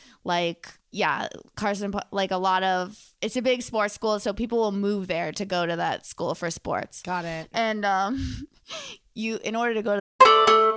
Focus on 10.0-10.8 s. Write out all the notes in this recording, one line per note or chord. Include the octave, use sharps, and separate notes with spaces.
C5
A3 D5
A3